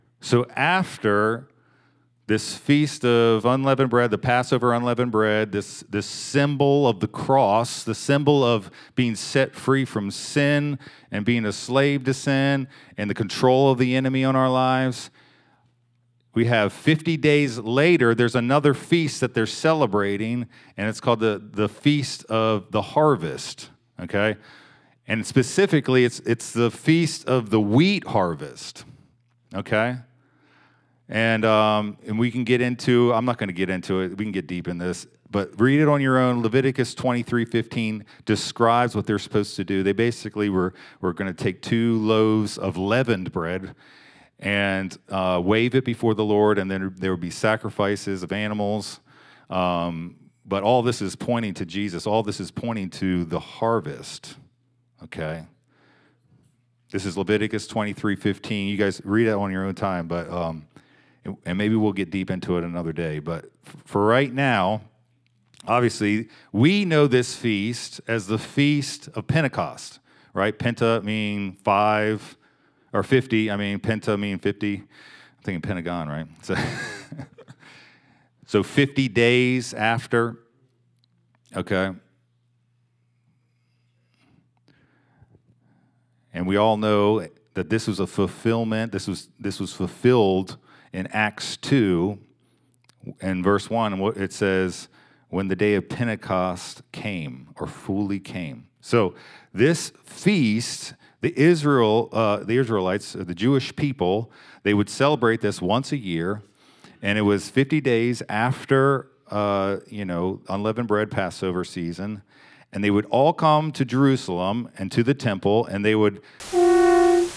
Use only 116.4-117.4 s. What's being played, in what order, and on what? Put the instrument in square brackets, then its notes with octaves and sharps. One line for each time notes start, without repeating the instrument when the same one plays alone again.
[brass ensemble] F4 F#4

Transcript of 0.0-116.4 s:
So after this feast of unleavened bread, the Passover unleavened bread, this, this symbol of the cross, the symbol of being set free from sin and being a slave to sin and the control of the enemy on our lives. We have 50 days later, there's another feast that they're celebrating, and it's called the, the Feast of the Harvest. Okay? And specifically, it's, it's the Feast of the Wheat Harvest okay? And, um, and we can get into, I'm not going to get into it, we can get deep in this, but read it on your own. Leviticus 23 15 describes what they're supposed to do. They basically were, were going to take two loaves of leavened bread and uh, wave it before the Lord, and then there would be sacrifices of animals. Um, but all this is pointing to Jesus, all this is pointing to the harvest, okay? This is Leviticus 23 15. You guys read it on your own time, but um, and maybe we'll get deep into it another day. But for right now, obviously, we know this feast as the feast of Pentecost, right? Penta mean five or 50. I mean, Penta mean 50. I'm thinking Pentagon, right? So, so 50 days after, okay. And we all know that this was a fulfillment, this was, this was fulfilled in Acts 2, in verse 1, it says, when the day of Pentecost came or fully came. So this feast, the Israel, uh, the Israelites, the Jewish people, they would celebrate this once a year, and it was 50 days after, uh, you know, unleavened bread Passover season, and they would all come to Jerusalem and to the temple, and they would